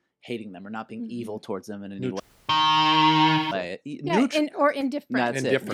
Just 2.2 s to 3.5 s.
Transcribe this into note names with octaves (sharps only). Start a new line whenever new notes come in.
D#3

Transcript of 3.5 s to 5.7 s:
way. Yeah, neutral- in, or indifferent. that's Indifferent.